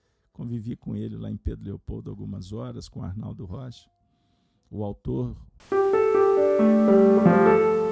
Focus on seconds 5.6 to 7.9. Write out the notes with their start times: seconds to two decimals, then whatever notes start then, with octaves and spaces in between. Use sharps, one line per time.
5.72 G4
5.93 A4
6.14 G4
6.37 D4
6.59 A3
6.88 G3
7.17 G3
7.26 F3
7.33 G3
7.46 A4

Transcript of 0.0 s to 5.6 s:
convivi com ele lá em Pedro Leopoldo algumas horas, com Arnaldo Rocha, o autor